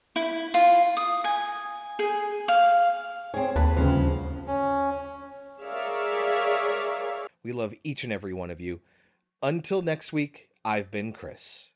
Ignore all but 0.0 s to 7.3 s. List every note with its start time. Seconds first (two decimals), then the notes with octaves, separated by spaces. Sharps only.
0.16 E4
0.54 F4
0.97 D#6
1.24 G#5
1.99 G#4
2.48 F5
3.34 C4 G#4 C#5
3.56 D#2 B4 A5
3.77 D2 G2 C#3 F3
4.47 C#4
5.63 G#4 A#4 C#5 D5 E5 F5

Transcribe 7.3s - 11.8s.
We love each and every one of you. Until next week, I've been Chris.